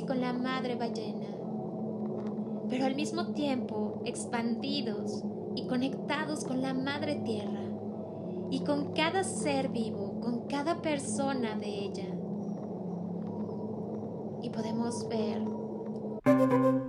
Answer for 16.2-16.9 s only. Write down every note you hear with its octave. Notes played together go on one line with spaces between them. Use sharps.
C3 D5
C5
C3 B4
C5